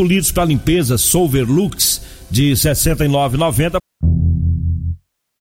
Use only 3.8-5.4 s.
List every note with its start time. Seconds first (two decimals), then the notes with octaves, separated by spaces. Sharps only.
4.03 F1 E2